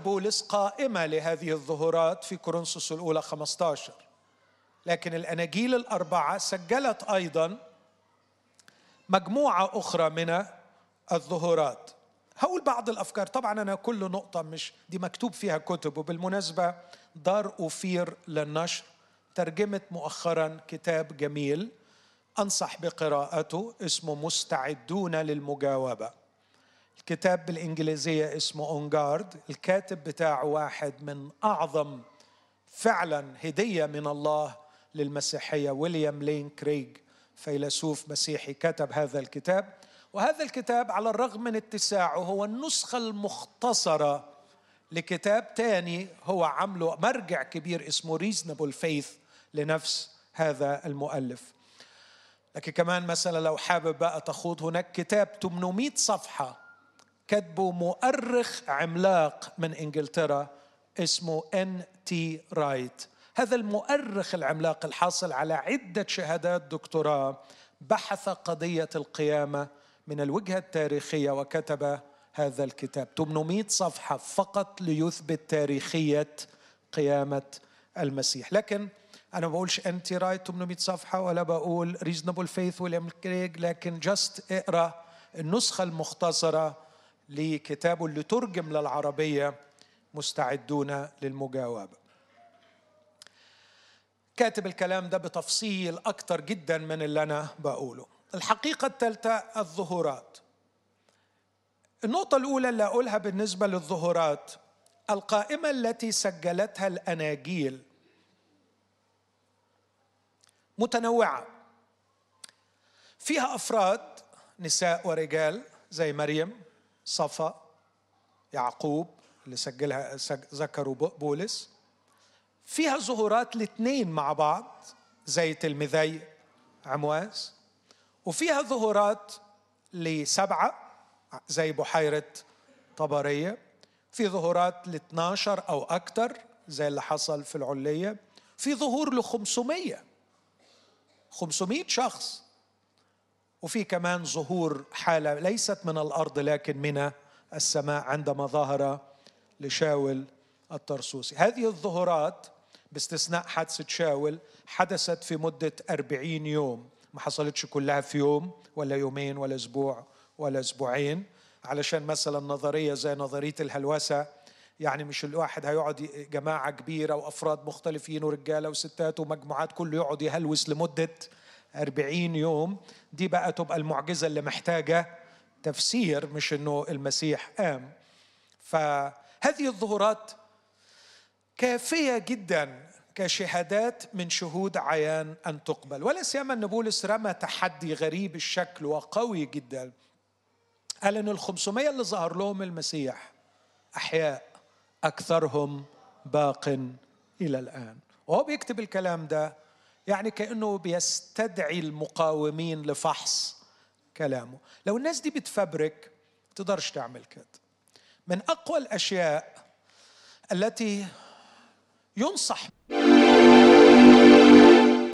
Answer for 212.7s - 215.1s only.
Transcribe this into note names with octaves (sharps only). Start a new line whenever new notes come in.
B3 D4 F4 A4 G5